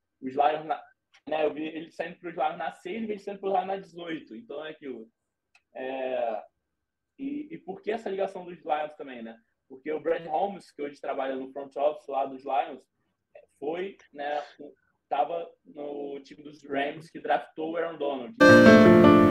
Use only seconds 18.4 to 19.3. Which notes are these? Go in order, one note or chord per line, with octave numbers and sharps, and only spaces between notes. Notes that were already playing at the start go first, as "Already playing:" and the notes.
Already playing: F3 G#3 D4 C5
A#2
A3
F3
D4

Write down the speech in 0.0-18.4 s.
Os Lions, na, né, eu vi ele saindo para os Lions na 6 e ele saindo para os Lions na 18. Então é aquilo. É... E, e por que essa ligação dos Lions também, né? Porque o Brad Holmes, que hoje trabalha no front office lá dos Lions, foi né, estava no time dos Rams que draftou o Aaron Donald.